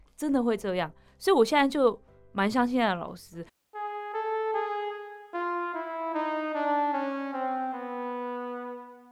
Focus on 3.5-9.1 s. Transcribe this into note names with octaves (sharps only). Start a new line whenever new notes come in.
G#4
A4
G#4
F4
E4
D#4
D4
C#4
C4
B3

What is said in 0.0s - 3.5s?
真的会这样，所以我现在就蛮相信那个老师。